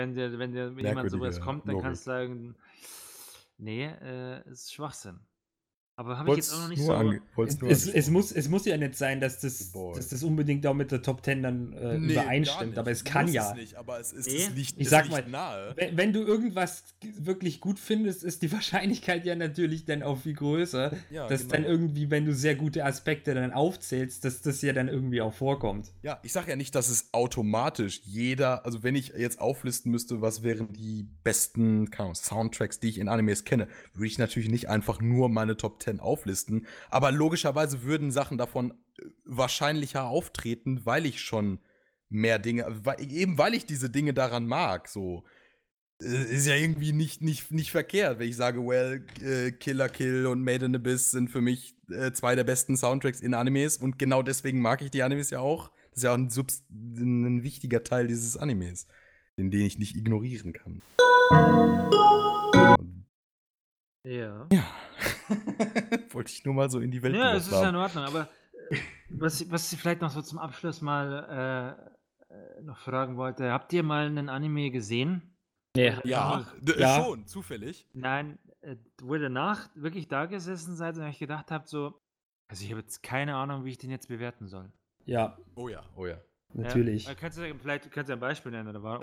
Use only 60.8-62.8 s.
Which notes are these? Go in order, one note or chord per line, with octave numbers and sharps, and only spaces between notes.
B4
F#2 D#3 A#3
G#4
A#2 F#3 C#4 B4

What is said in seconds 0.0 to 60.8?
wenn dir, wenn dir jemand sowas kommt, dann Logik. kannst du sagen, nee, äh, es ist Schwachsinn. Aber habe ich jetzt auch noch nicht so. Es, es, muss, es muss ja nicht sein, dass das, dass das unbedingt auch mit der Top 10 dann äh, nee, übereinstimmt, aber es kann muss ja. Es nicht, aber es ist, nee? nicht, ich sag mal, nahe. Wenn, wenn, du irgendwas wirklich gut findest, ist die Wahrscheinlichkeit ja natürlich dann auch viel größer, ja, dass genau. dann irgendwie, wenn du sehr gute Aspekte dann aufzählst, dass das ja dann irgendwie auch vorkommt. Ja, ich sag ja nicht, dass es automatisch jeder, also wenn ich jetzt auflisten müsste, was wären die besten Ahnung, Soundtracks, die ich in Animes kenne, würde ich natürlich nicht einfach nur meine Top 10 auflisten. Aber logischerweise würden Sachen davon äh, wahrscheinlicher auftreten, weil ich schon mehr Dinge, weil, eben weil ich diese Dinge daran mag, so. Äh, ist ja irgendwie nicht, nicht, nicht verkehrt, wenn ich sage, well, äh, Killer Kill und Made in Abyss sind für mich äh, zwei der besten Soundtracks in Animes und genau deswegen mag ich die Animes ja auch. Das ist ja auch ein, Subst ein wichtiger Teil dieses Animes, den, den ich nicht ignorieren kann.